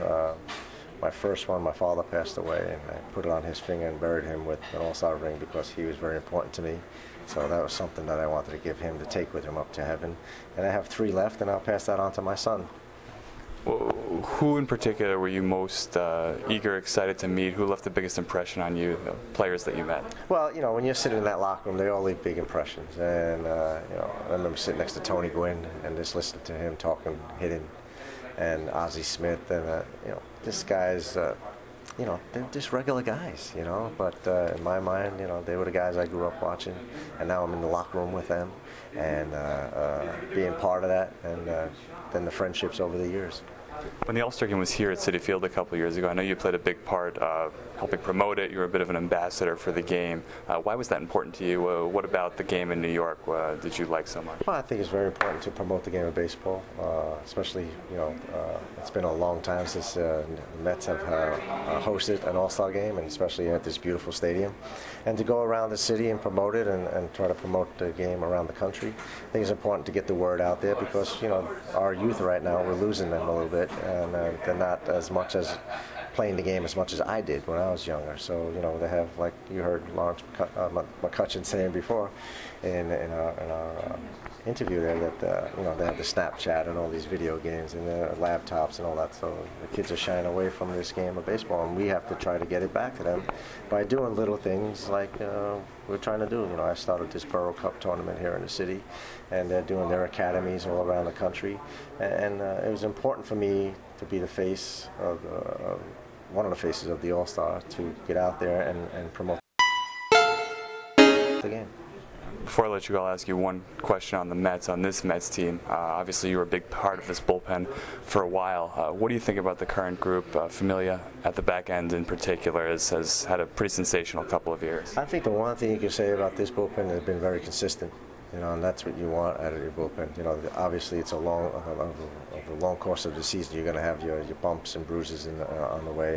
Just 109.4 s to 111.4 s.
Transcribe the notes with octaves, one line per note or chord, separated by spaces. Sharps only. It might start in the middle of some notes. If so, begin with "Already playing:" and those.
B5
A4 F5
C#4 D#4 G#4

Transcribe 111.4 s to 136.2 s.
the game. Before I let you go, I'll ask you one question on the Mets, on this Mets team. Uh, obviously, you were a big part of this bullpen for a while. Uh, what do you think about the current group? Uh, Familia at the back end, in particular, has, has had a pretty sensational couple of years. I think the one thing you can say about this bullpen has been very consistent you know, and that's what you want out of your bullpen. You know, obviously it's a long, a long course of the season. You're going to have your, your bumps and bruises in, uh, on the way.